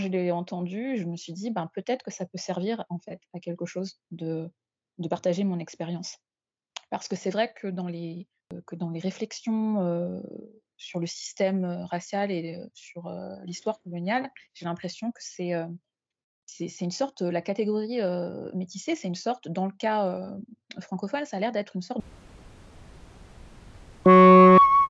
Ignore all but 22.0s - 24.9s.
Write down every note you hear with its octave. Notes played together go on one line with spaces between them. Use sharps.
F#3 C#6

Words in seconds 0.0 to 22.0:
je l'ai entendu, je me suis dit, ben, peut-être que ça peut servir, en fait, à quelque chose de, de partager mon expérience. Parce que c'est vrai que dans les, que dans les réflexions sur le système racial et sur l'histoire coloniale, j'ai l'impression que c'est c'est une sorte, la catégorie métissée, c'est une sorte, dans le cas francophone, ça a l'air d'être une sorte